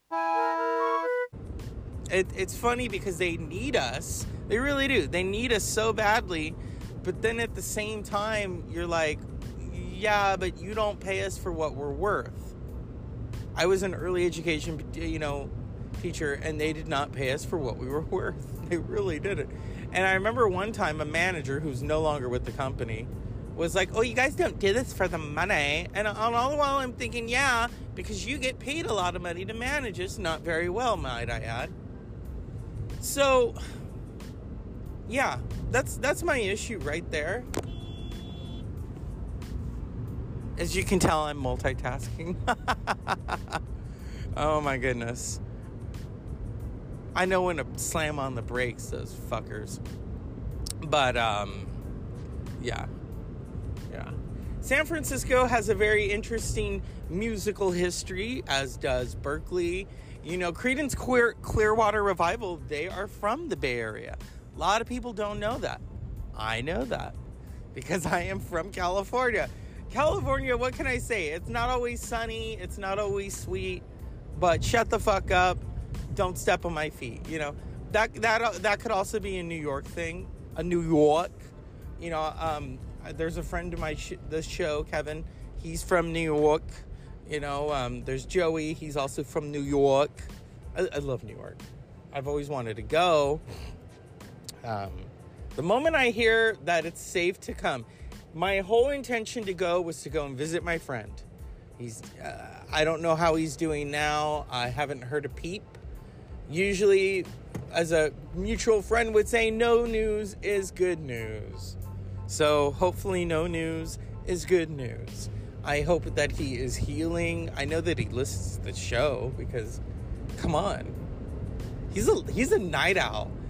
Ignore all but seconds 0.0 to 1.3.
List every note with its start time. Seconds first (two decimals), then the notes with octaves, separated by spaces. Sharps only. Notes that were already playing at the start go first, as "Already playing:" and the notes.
0.11 E4 G#5
0.35 A#4
0.56 A#4
0.79 C#6
1.01 B4